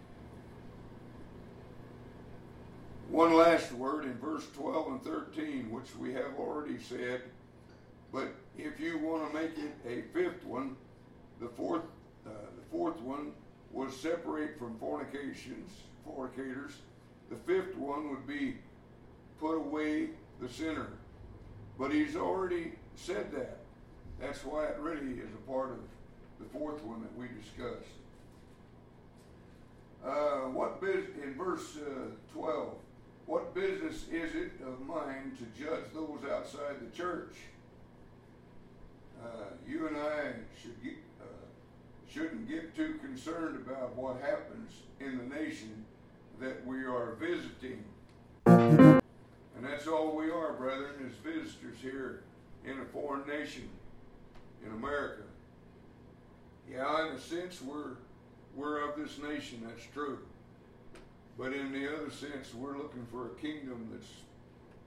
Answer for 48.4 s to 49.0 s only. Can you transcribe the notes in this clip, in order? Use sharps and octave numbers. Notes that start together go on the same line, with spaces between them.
A#2 F3
D#3
D#3 C4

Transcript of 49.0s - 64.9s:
And that's all we are, brethren, is visitors here in a foreign nation, in America. Yeah, in a sense, we're, we're of this nation, that's true. But in the other sense, we're looking for a kingdom that's